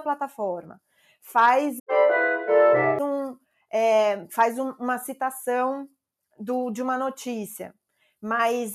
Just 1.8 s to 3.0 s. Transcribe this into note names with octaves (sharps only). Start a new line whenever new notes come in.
D4 G4 A4 C5 B5
E4 F4 G#4 B4
G3 A#3 F4 A4
G#2 C3 E5